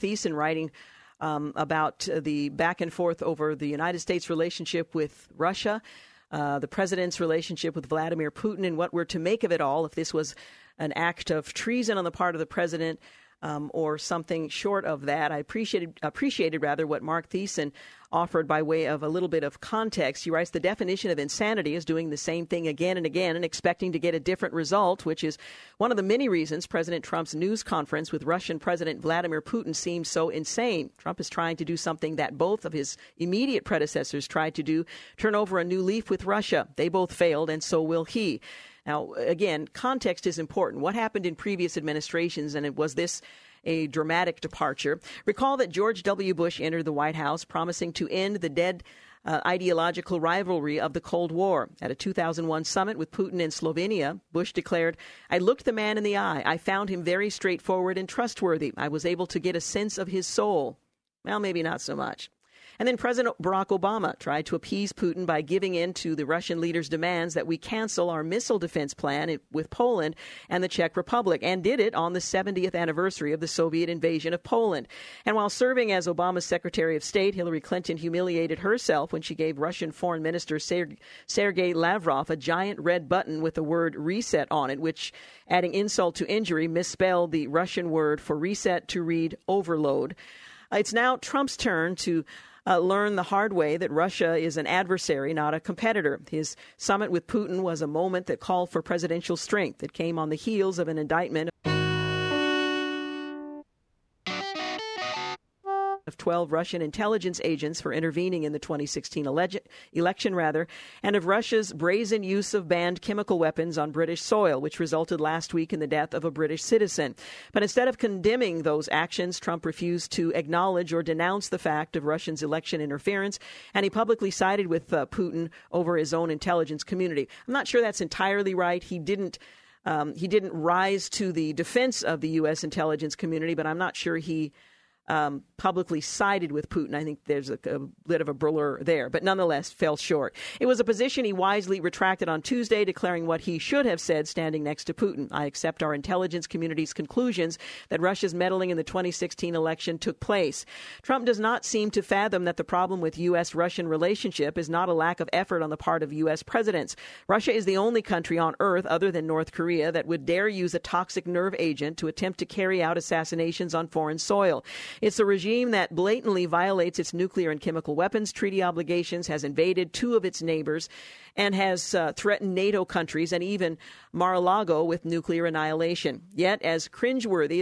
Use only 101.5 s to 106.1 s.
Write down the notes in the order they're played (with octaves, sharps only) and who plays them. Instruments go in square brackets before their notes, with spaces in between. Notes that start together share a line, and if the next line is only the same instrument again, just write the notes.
[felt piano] G#1 [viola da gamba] F#4
[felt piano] D4
[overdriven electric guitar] F#3 D4
G4
D#4 F#4
A4
F#4 D#5
F#4 A5
[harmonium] G4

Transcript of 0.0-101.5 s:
Thiessen writing um, about the back and forth over the United States relationship with Russia, uh, the president's relationship with Vladimir Putin, and what we're to make of it all, if this was an act of treason on the part of the president um, or something short of that. I appreciated appreciated rather what Mark Thiessen offered by way of a little bit of context. He writes the definition of insanity is doing the same thing again and again and expecting to get a different result, which is one of the many reasons President Trump's news conference with Russian President Vladimir Putin seems so insane. Trump is trying to do something that both of his immediate predecessors tried to do, turn over a new leaf with Russia. They both failed, and so will he. Now, again, context is important. What happened in previous administrations, and it was this a dramatic departure? Recall that George W. Bush entered the White House promising to end the dead uh, ideological rivalry of the Cold War. At a 2001 summit with Putin in Slovenia, Bush declared, I looked the man in the eye. I found him very straightforward and trustworthy. I was able to get a sense of his soul. Well, maybe not so much. And then President Barack Obama tried to appease Putin by giving in to the Russian leader's demands that we cancel our missile defense plan with Poland and the Czech Republic, and did it on the 70th anniversary of the Soviet invasion of Poland. And while serving as Obama's Secretary of State, Hillary Clinton humiliated herself when she gave Russian Foreign Minister Sergei Lavrov a giant red button with the word reset on it, which, adding insult to injury, misspelled the Russian word for reset to read overload. It's now Trump's turn to uh, learned the hard way that Russia is an adversary, not a competitor. His summit with Putin was a moment that called for presidential strength. It came on the heels of an indictment